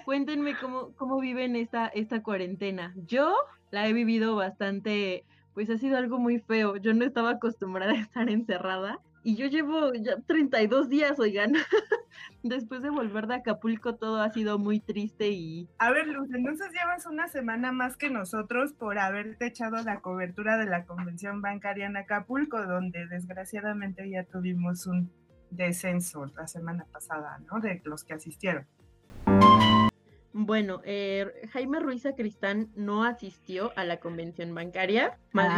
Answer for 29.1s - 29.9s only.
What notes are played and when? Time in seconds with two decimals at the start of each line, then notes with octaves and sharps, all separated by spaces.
29.27 G2
29.40 A2 C6
29.59 B5